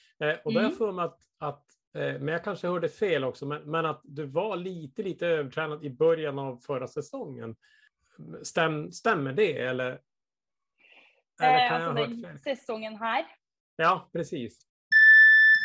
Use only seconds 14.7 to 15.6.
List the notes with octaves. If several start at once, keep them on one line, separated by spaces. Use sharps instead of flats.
A6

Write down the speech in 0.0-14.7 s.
Eh, och då mm. har jag för mig att, att eh, men jag kanske hörde fel också, men, men, att du var lite, lite övertränad i början av förra säsongen. Stäm, stämmer det eller? eller eh, alltså den säsongen här? Ja, precis.